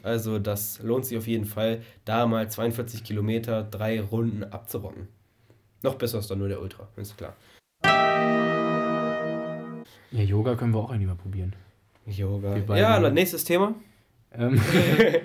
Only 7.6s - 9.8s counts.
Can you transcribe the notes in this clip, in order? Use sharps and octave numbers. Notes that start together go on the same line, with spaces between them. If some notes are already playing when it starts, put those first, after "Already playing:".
E3 A#3 G4 D#5 E5